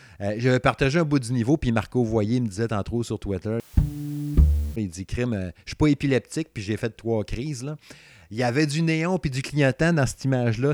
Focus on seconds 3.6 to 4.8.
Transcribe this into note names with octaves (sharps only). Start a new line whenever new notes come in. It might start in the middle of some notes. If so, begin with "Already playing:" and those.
D3
D2